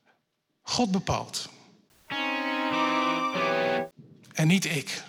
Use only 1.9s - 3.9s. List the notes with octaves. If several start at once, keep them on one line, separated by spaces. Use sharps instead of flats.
C4 C#4 D#4
E3 D6
E3 F#3 B3 G4 C#5